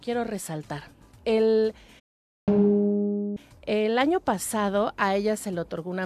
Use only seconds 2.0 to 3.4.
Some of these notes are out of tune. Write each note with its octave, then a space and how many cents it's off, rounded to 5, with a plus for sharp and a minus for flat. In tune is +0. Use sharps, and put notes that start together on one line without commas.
G#3 -25